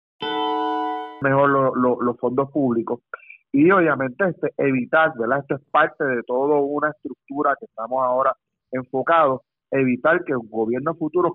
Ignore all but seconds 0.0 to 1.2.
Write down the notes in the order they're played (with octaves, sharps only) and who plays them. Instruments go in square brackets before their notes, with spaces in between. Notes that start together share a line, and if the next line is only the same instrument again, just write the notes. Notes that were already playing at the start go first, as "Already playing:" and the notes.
[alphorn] D#4 [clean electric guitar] A4 [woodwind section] F#5 [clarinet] B5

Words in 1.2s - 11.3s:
mejor los fondos públicos y obviamente este evitar, ¿verdad? Esto es parte de toda una estructura que estamos ahora enfocados evitar que gobiernos futuros